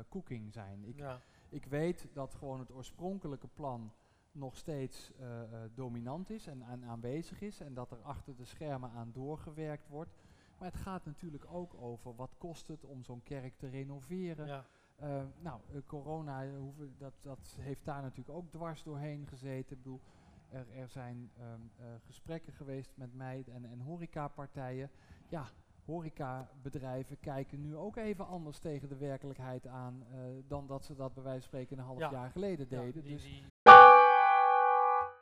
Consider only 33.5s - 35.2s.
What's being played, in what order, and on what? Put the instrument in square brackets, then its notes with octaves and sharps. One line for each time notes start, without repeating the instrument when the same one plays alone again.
[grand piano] B4 G5 G#5 C#6 D6 F#6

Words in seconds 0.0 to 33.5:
cooking zijn. Ik, ja. ik weet dat gewoon het oorspronkelijke plan nog steeds eh, eh, dominant is en, aanwezig is en dat er achter de schermen aan doorgewerkt wordt. Maar het gaat natuurlijk ook over wat kost het om zo'n kerk te renoveren. ja. Nou, corona, dat, dat heeft daar natuurlijk ook dwars doorheen gezeten. Ik bedoel, er, er zijn ehm, eh, gesprekken geweest met mij en, en horecapartijen. Ja, horecabedrijven kijken nu ook even anders tegen de werkelijkheid aan eh, dan dat ze dat bij wijze van spreken een half Ja. jaar geleden Ja, deden. die, dus die